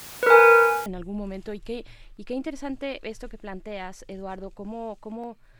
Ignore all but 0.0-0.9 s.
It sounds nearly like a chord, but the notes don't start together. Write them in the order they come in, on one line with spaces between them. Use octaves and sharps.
B4 A#4 G#5